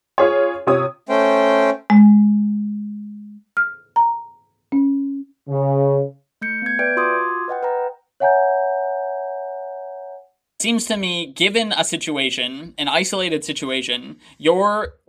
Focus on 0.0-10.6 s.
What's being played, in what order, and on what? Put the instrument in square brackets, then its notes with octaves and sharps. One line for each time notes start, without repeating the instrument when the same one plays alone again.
[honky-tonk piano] F4 G#4 C#5
C3 F4 C#5 D#6
[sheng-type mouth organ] A3 C#4 C5 G5
[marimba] G#3
F6
A#5
C#4
[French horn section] C#3
[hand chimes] A3 G6 C#7
B3 G#6
B4 D5 E5 G5 G6 D7
F4 F#4 C6 D6 D#6 G#6
B4 D#5 F#5 G5
B4 G5 A#5
[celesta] C#5 E5 F#5 G#5 A#5 G6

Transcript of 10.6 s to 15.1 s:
seems to me, given a situation, an isolated situation, you're